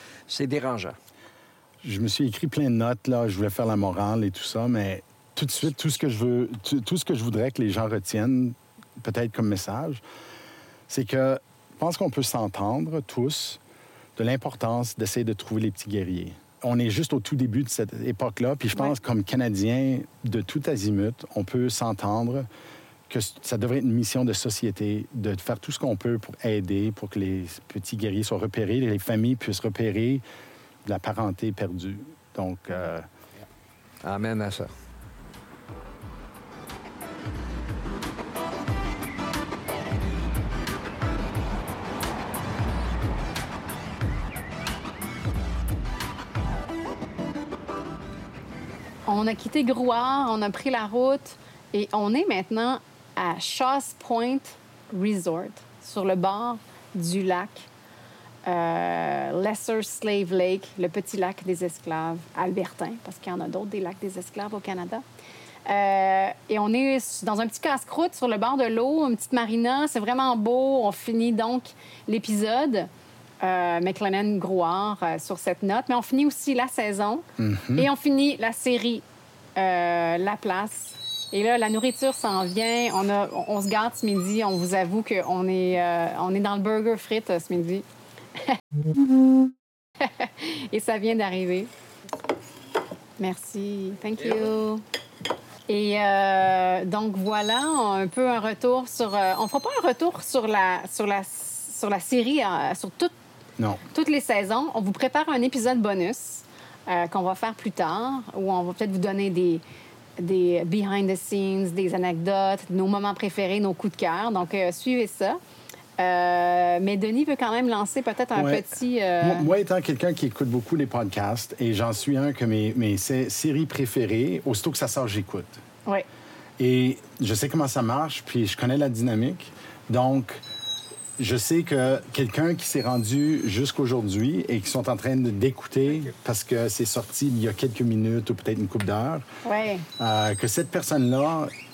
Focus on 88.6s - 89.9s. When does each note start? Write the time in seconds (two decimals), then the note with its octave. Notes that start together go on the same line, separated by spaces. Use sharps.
88.72 D3
88.84 D#3
88.95 C#4
89.07 C4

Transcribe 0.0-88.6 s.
c'est dérangeant. Je me suis écrit plein de notes, là. Je voulais faire la morale et tout ça, mais tout de suite, tout ce que je veux, tout, tout ce que je voudrais que les gens retiennent, peut-être comme message, c'est que je pense qu'on peut s'entendre tous de l'importance d'essayer de trouver les petits guerriers. On est juste au tout début de cette époque-là, puis je pense, Ouais. comme Canadiens de tout azimut, on peut s'entendre que ça devrait être une mission de société, de faire tout ce qu'on peut pour aider, pour que les petits guerriers soient repérés, les familles puissent repérer de la parenté perdue. Donc, euh, Amen à ça. On a quitté Grouard, on a pris la route et on est maintenant à Shaws Point Resort, sur le bord du lac euh, Lesser Slave Lake, le petit lac des esclaves albertains, parce qu'il y en a d'autres des lacs des esclaves au Canada. Euh, et on est dans un petit casse-croûte sur le bord de l'eau, une petite marina. C'est vraiment beau. On finit donc l'épisode. Euh, McLennan Grouard euh, sur cette note. Mais on finit aussi la saison et on finit la série euh, La Place. Et là, la nourriture s'en vient. On, a, on, on se garde ce midi. On vous avoue qu'on est, euh, on est dans le burger frites euh, ce midi.